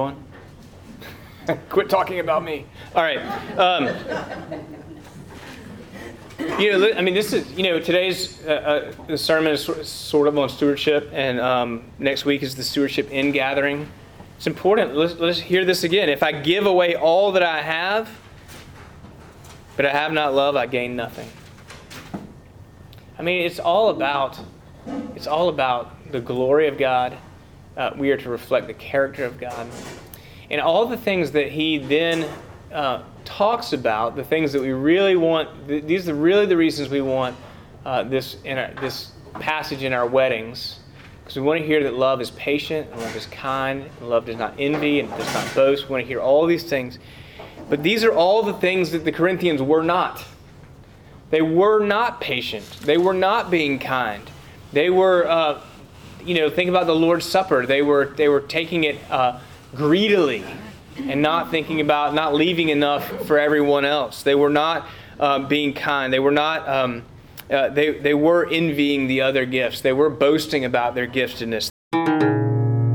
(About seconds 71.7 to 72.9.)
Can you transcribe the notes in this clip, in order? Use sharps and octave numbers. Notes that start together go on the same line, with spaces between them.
E3
D#3
A#2 C#3